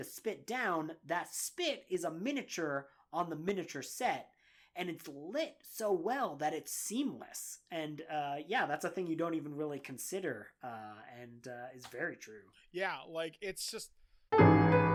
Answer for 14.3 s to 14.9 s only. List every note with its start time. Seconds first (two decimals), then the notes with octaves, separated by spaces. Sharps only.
14.32 A4
14.38 A1 G#2 E3 G#4
14.72 B4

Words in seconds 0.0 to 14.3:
to spit down. That spit is a miniature on the miniature set and it's lit so well that it's seamless. And uh, yeah that's a thing you don't even really consider uh, and uh, is very true. Yeah, like it's just